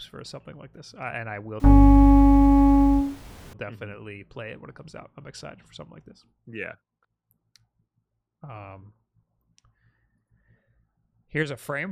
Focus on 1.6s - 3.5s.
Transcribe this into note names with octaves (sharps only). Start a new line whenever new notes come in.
G1 C#4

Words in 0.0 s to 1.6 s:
for something like this, uh, and I will